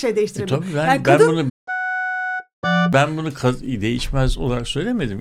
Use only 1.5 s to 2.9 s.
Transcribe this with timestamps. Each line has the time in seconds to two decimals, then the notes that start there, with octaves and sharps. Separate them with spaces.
1.68 F#5
2.64 F3 D5 F#5 D6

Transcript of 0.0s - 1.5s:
şey E değiştirebiliyor. tabii ben, yani ben kadın bunu